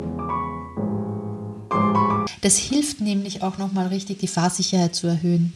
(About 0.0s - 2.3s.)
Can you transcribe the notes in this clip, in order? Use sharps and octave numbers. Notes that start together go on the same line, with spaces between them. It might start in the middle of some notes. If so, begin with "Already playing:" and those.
Already playing: E2 C#3 F3 G#3 C#4
D6
B5 C#6
A1 G#2 F3 G#3
A1 G#2 F3 G#3 C6 D6
B5 C#6
D6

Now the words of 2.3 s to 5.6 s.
Das hilft nämlich auch nochmal richtig, die Fahrsicherheit zu erhöhen.